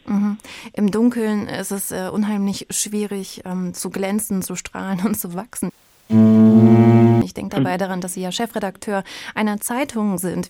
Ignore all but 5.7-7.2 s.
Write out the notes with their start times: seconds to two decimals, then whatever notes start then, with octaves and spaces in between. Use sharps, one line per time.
6.11 A2
6.51 A#2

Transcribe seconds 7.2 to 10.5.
Ich denke dabei mhm. daran, dass Sie ja Chefredakteur einer Zeitung sind.